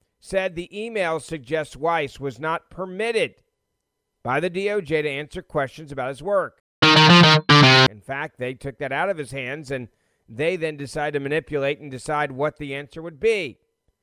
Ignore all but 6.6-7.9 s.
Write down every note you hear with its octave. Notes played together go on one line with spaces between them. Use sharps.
D#3
D#3
F3
D#3
D3
C3